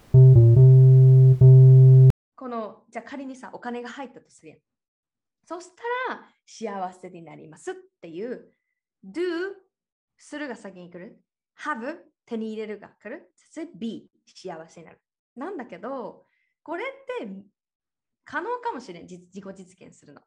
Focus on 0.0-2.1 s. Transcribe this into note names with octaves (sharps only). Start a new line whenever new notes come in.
C3
A#2
C3
C3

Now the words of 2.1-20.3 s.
この、じゃあ仮にさ、お金が入ったとするやん。そしたら、幸せになりますっていう、do するが先に来る。have 手に入れるが来る。そして be 幸せになる。なんだけど、これって可能かもしれん。自己実現するの。